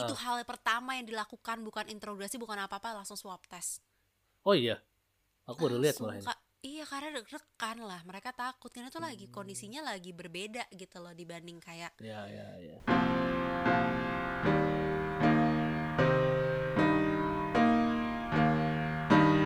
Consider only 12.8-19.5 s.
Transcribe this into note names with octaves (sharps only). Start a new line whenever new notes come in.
C2 A#2 F3 C4
C2 A#2 F3
D#2 D#3 G3
D#2 D#3 A#3 D#4
C3 D#3 C4 D#4
G2 D#3 G3 D#4
A#2 A#3 D#4
D#2 D#3 A#3
G2 D#3 G3 D#4